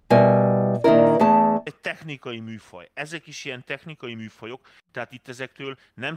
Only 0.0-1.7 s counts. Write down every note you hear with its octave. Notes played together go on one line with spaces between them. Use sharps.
B2 G3 E4 A#4 G#5
A#2 D#3 D4 E4 A#4
E2 A3 G#4 A5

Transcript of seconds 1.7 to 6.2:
egy technikai műfaj. Ezek is ilyen technikai műfajok, tehát itt ezektől nem